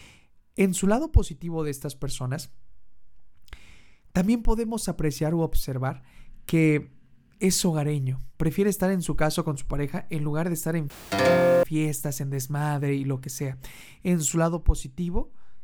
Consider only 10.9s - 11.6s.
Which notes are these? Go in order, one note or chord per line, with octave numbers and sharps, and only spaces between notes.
G2
C3
F3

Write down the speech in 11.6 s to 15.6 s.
fiestas, en desmadre y lo que sea. En su lado positivo,